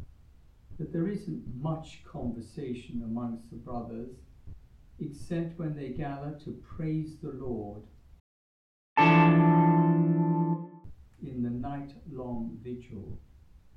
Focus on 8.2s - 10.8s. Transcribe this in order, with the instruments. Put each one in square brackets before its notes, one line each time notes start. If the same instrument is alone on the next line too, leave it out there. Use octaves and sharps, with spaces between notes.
[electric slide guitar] E3 F3 D4 A4 A5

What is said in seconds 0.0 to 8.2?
that there isn't much conversation amongst the brothers except when they gather to praise the Lord